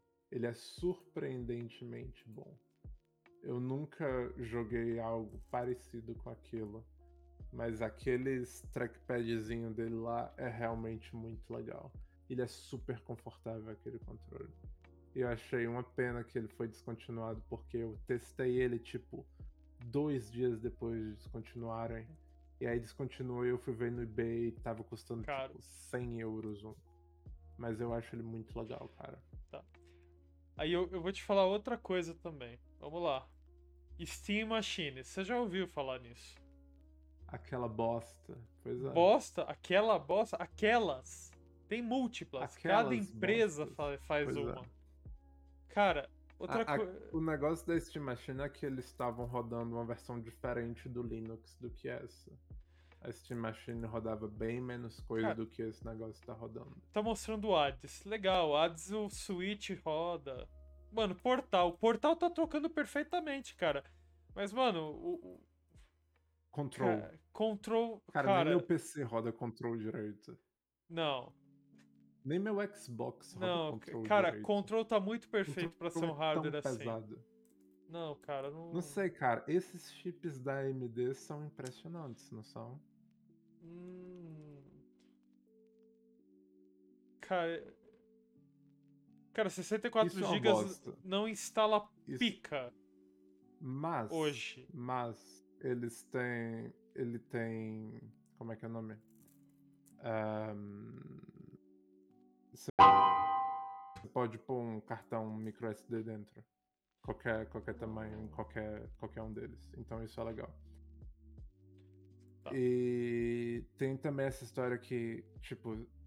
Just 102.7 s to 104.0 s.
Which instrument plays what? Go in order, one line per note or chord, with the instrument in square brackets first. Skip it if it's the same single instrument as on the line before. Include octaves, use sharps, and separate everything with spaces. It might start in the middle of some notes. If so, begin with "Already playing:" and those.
[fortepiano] G5 B5 C6 D#6